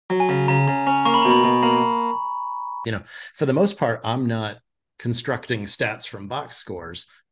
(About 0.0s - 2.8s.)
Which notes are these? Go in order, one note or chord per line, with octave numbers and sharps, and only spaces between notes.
F#3
G#5
C#3
C#3 A#5
C#3
C#4
A#3 C#6
B5
B2 A#5
B5
B2
A#3 B5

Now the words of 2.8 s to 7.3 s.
You know, for the most part, I'm not constructing stats from box scores.